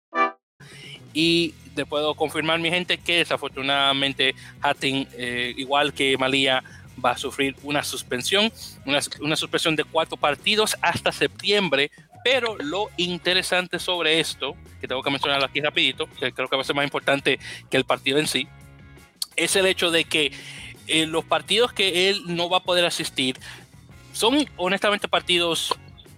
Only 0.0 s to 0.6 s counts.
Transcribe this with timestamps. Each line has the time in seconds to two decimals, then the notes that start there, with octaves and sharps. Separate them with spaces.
0.14 B3 E4 G4 D5